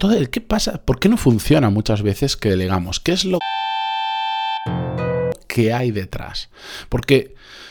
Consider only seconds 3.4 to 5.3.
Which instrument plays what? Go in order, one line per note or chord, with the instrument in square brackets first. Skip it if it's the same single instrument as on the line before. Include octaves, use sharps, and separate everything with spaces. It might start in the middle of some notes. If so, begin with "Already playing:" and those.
[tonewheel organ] G5 A5
[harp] F1 [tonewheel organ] A#2
[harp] B4 D#5